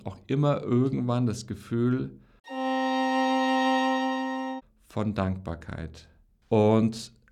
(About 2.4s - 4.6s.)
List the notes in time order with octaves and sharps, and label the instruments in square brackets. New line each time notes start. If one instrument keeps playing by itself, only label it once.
[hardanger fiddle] C4 A#5